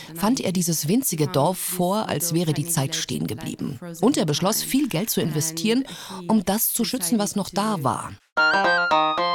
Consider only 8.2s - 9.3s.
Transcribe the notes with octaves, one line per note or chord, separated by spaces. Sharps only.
D#3 F6
G3 G6
F3 G6
F6
D#3 D#6
F3 C6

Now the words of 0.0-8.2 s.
fand er dieses winzige Dorf vor, als wäre die Zeit stehen geblieben. Und er beschloss, viel Geld Geld zu investieren, um das zu schützen, was noch da war.